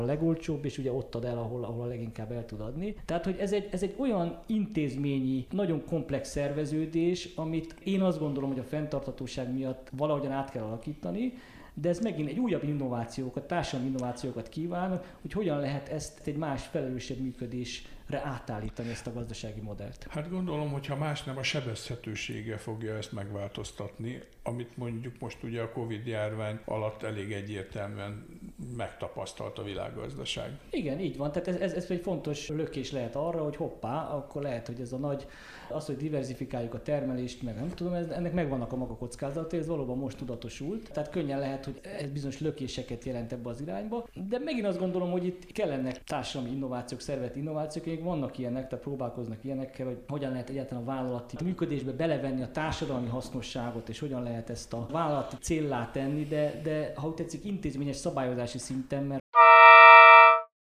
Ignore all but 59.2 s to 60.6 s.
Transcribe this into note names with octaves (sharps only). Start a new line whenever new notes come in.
A#4 E5 A#5 D6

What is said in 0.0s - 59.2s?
a legolcsóbb, és ugye ott ad el, ahol, ahol a leginkább el tud adni. Tehát, hogy ez egy, ez egy olyan intézményi, nagyon komplex szerveződés, amit én azt gondolom, hogy a fenntarthatóság miatt valahogyan át kell alakítani, de ez megint egy újabb innovációkat, társadalmi innovációkat kíván, hogy hogyan lehet ezt egy más felelősebb működésre átállítani ezt a gazdasági modellt. Hát gondolom, hogy ha más nem, a sebezhetősége fogja ezt megváltoztatni, amit mondjuk most ugye a Covid járvány alatt elég egyértelműen megtapasztalt a világgazdaság. Igen, így van. Tehát ez, ez, ez egy fontos lökés lehet arra, hogy hoppá, akkor lehet, hogy ez a nagy, az, hogy diversifikáljuk a termelést, meg nem tudom, ez, ennek megvannak a maga kockázatai, ez valóban most tudatosult. Tehát könnyen lehet, hogy ez bizonyos lökéseket jelent ebbe az irányba. De megint azt gondolom, hogy itt kellenek társadalmi innovációk, szervezeti innovációk, még vannak ilyenek, tehát próbálkoznak ilyenekkel, hogy hogyan lehet egyáltalán a vállalati működésbe belevenni a társadalmi hasznosságot, és hogyan lehet ezt a vállalati céllá tenni, de, de ha úgy tetszik, intézményes szabályozási szinten, mert